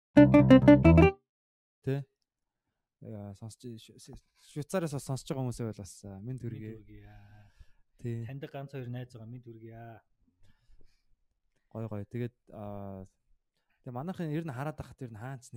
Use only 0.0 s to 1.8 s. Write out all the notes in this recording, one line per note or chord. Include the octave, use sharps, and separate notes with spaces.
C2 D4
D4
C2
C4
C2
D4
E2 E4
E4
G4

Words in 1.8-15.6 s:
те. Яа сонсч Швейцараас сонсож байгаа хүмүүсээ бол бас мен төргий. төргий. Тий. Танд ганц хоёр найз байгаа минь төргий. Гой гой. Тэгээд тэгээ манайхын ер нь хараад байхад ер нь хаанч